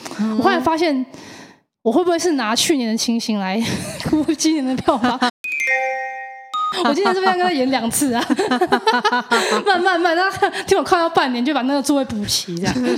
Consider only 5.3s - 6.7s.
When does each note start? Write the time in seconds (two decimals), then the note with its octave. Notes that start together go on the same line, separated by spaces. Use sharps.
5.44 D#7
5.52 D7
5.60 C7
5.67 C5 G5 A#6
6.54 D#6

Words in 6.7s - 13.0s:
我今年是不是要跟他演两次啊，慢 慢慢，然后听我快要半年就把那个座位补齐，这样